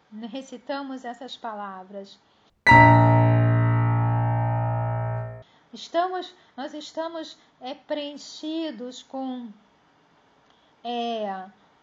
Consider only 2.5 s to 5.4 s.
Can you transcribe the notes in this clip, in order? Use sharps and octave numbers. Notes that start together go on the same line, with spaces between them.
A#1 A#5 B6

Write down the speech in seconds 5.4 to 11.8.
Estamos, nós estamos é, preenchidos com é,